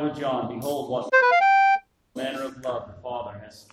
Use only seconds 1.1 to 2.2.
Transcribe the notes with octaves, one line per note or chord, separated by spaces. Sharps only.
C5
B4
F5
G5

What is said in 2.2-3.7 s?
manner of love the Father has